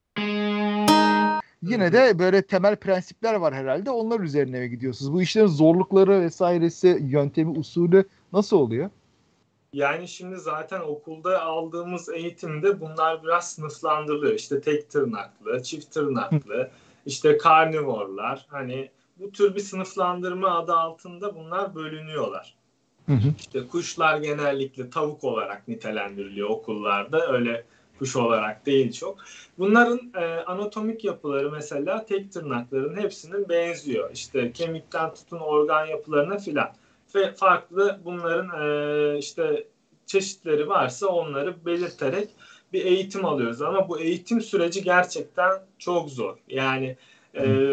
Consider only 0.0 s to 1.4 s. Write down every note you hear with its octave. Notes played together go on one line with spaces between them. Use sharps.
G#3
D#4